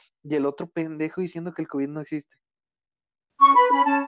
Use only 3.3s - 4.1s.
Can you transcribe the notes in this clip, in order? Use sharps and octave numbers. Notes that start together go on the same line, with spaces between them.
C#4 C#6
B4 B5
C#4 B5
C#4 A5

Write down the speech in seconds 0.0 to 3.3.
y el otro pendejo diciendo que el COVID no existe.